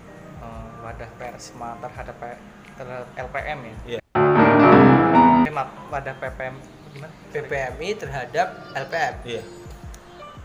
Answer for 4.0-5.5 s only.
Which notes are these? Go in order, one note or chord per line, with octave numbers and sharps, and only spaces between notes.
D2
D#2 A2 D#3 D4
F#2 C#3 D4
C2 G#3
E3
E2 A#5